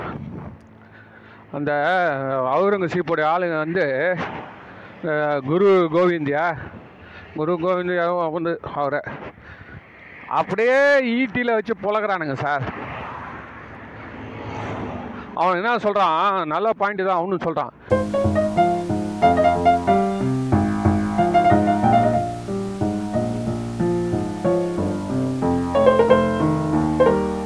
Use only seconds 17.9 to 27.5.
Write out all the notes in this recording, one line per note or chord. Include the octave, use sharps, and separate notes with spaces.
G#1 C5
C#5
G#1
D#5
F3 F5
G#2
F2 F5
D#5
F5
F2
F5
G3 F5
C3
G#1
G#1
F3 F5
F5
F5
G#2 D#5
F5
A#1 G5
F5
D#5
A#1 F5
G3
G#2
A#1 D#5
A#1
F3
G#2
F3 C#5
G1
C3
F2
F1 C#5
C5
A#4
F1 C5
D#3
D#2
C5
G3 A#4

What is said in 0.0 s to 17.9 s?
அந்த அவுரங்கசீப்புடைய ஆளுங்க வந்து குரு கோவிந்தியா குரு கோவிந்தியா வந்து அவரை அப்படியே ஈட்டியில் வச்சு புழகிறானுங்க சார். அவன் என்ன சொல்கிறான் நல்ல பாயிண்ட் தான் அவனு சொல்கிறான்